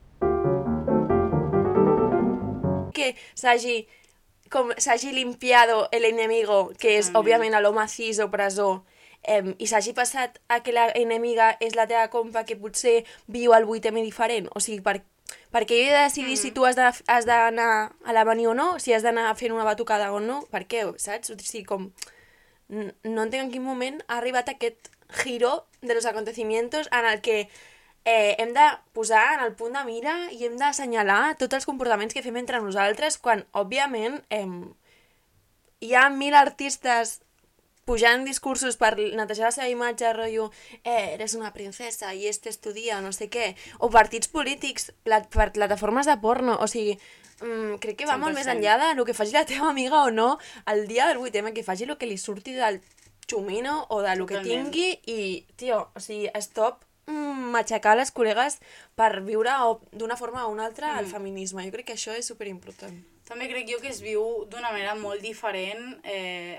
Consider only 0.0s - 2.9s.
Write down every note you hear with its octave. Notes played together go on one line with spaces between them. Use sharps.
D2 F4 G4
C#3 F#3
D#2
D#3 F#3 A3 C4
F1 F4 G4
D#2 D3 F3 A#3
G2 F4 G4
F#4 G#4
D#3 G3 B3 G4 A4
G4 A4
B1 G4 A4
F4 G4
B2 G3 A#3
G#1
F#2 C#3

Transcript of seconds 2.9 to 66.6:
que s'hagi s'hagi limpiado el enemigo, que és, Totalment. òbviament, l'home cis o presó, em, i s'hagi passat a que la enemiga és la teva compa que potser viu al 8M diferent? O sigui, per, perquè jo he de decidir si tu has d'anar a l'avenir o no, si has d'anar fent una batucada o no, per què, saps? O sigui, com... No entenc en quin moment ha arribat aquest giro de los acontecimientos en el que eh, hem de posar en el punt de mira i hem d'assenyalar tots els comportaments que fem entre nosaltres quan, òbviament, eh, hi ha mil artistes pujant discursos per netejar la seva imatge, rotllo, eh, eres una princesa i este és tu dia, no sé què, o partits polítics, plat, per plataformes de porno, o sigui, mm, crec que va molt més 100%. enllà de lo que faci la teva amiga o no el dia del 8M, que faci el que li surti del xumino o de lo que tingui i, tio, o sigui, stop matxacar les col·legues per viure d'una forma o una altra el feminisme. Jo crec que això és superimportant. També crec jo que es viu d'una manera molt diferent eh,